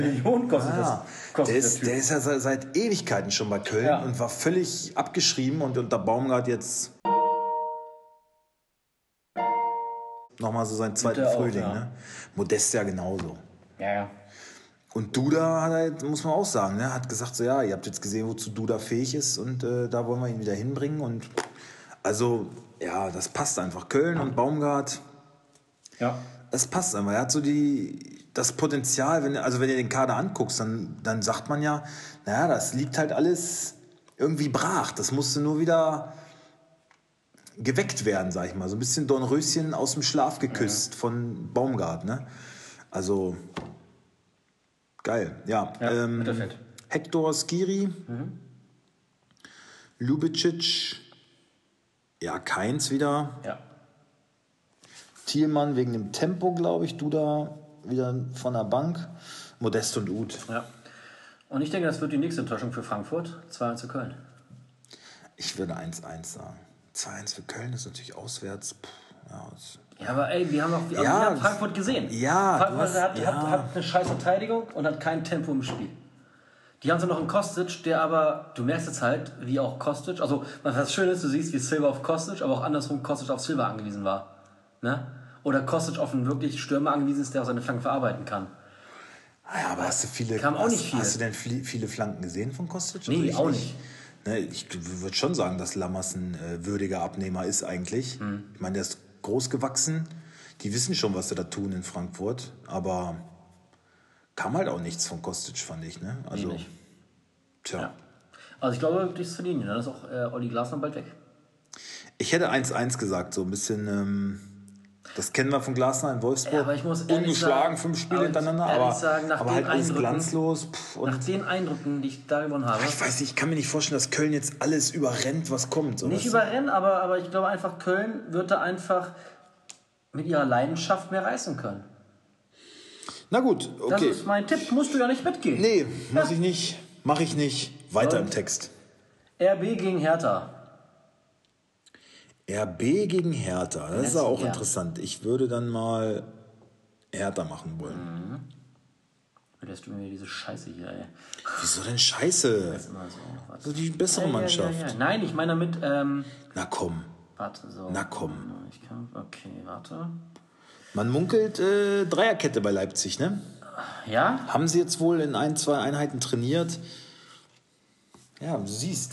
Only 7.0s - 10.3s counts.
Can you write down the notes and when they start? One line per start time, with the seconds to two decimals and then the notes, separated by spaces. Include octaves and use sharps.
7.05 A#4 D#5 A#5
9.36 A#4 D5 F5 A#5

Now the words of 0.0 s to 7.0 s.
ne? Millionen kostet das. Ja, Kostet der, der ist, Typ. der ist ja seit, Ewigkeiten schon bei Köln Ja. und war völlig abgeschrieben und unter Baumgart jetzt